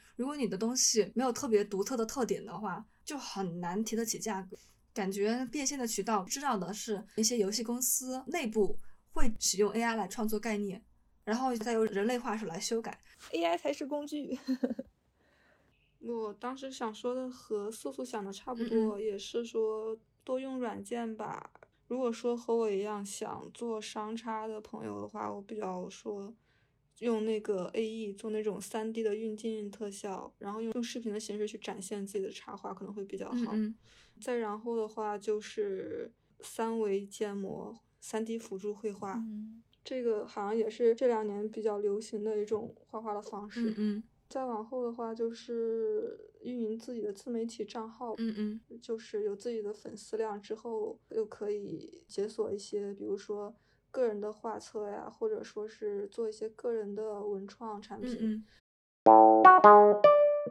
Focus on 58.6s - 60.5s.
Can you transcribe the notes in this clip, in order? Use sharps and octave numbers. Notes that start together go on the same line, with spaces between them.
A2
F#4
G#3
D5